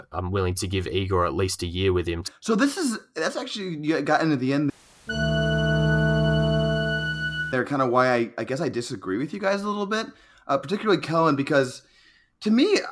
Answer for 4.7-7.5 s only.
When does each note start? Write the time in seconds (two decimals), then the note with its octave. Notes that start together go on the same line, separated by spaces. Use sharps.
5.09 C#2 D#3 A3 F#6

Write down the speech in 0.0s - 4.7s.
I'm willing to give Igor at least a year with him. So this is that's actually you got into the end